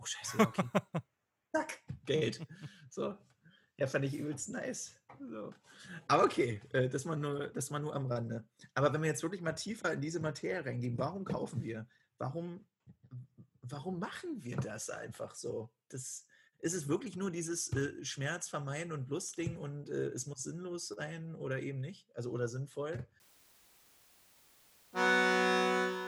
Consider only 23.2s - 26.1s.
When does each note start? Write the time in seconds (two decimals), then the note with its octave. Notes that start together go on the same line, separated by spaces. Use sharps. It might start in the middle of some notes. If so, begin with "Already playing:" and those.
24.96 F#3 B3